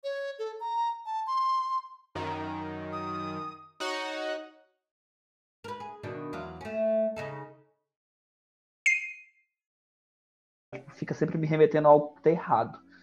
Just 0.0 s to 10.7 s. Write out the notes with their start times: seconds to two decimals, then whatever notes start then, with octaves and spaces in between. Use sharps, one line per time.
0.04 C#5
0.39 A4
0.60 A#5
1.06 A5
1.27 C6
2.15 F#2 D#3 A#5
2.92 D#6
3.80 D#4 F#4 C#5 F#5
5.64 A#4 B4
5.80 G#4
6.03 B2 D#3 D4
6.33 E2 F#3 F4
6.61 A3 C#4
7.16 C#3 D#4 A4
8.86 C7 D#7